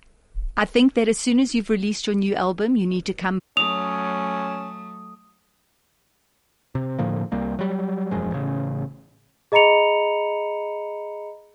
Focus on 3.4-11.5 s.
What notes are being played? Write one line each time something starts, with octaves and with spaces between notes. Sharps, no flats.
F#3 A3 C#4 D#6 F7
C3
A2 D3 F3 A#3
C2 G3 A#3
F#3 G3
E1 F#2 F3 G#3
A1 C#3
G#4 D#5 A#5 B5 C#7 F7